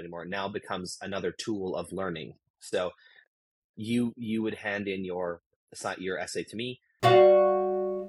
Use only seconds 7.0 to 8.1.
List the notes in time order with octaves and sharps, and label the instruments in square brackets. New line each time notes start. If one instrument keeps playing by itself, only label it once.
[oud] G3 F#4 F5